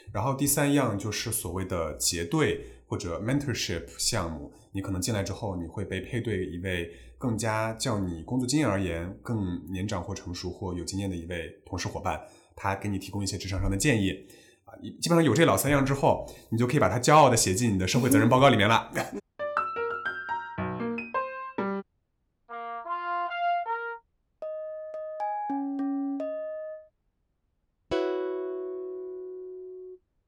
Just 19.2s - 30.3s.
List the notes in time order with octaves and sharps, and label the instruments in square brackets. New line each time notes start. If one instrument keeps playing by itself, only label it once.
[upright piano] D5
E6
A#4
F6
G6
A#5
B1
A#3
D#7
C5
G3
[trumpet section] A#3
F4
F5
A#4
[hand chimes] D#5
D#5
G#5
C#4
C#4
D#5
[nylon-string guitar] E4 F#4 B4 C#5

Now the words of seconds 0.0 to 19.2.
然后第三样就是所谓的结对或者 mentorship 项目，你可能进来之后，你会被配对一位更加较你工作经验而言更年长或成熟或有经验的一位同事伙伴。他给你提供一些职场上的建议，啊，基本上有这老三样之后，你就可以把它骄傲的写进你的社会责任报告里面了。